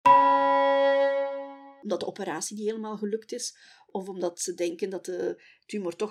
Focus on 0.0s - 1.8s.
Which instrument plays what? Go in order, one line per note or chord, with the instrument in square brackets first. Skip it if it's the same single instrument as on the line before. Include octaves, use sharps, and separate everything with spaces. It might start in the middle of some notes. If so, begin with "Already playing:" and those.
[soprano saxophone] C#4 [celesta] B5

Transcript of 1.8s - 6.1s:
omdat de operatie niet helemaal gelukt is, of omdat ze denken dat de tumor toch